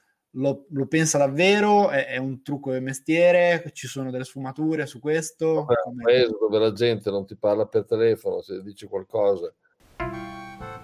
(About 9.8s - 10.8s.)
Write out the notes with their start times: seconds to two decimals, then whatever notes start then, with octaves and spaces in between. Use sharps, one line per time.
10.00 B2 G3 E4 F4
10.13 G5 C#6
10.60 A1 A4 C5 F#5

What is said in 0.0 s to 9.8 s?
Lo, lo pensa davvero? È, è, un trucco del mestiere? Ci sono delle sfumature su questo? È un paese dove la gente non ti parla per telefono, se dici qualcosa